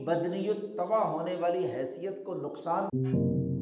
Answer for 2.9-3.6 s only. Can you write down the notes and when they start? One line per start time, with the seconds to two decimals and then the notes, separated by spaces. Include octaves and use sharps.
2.92 C3
3.13 F#1
3.34 F#1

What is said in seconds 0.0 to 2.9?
بدنیت تباہ ہونے والی حیثیت کو نقصان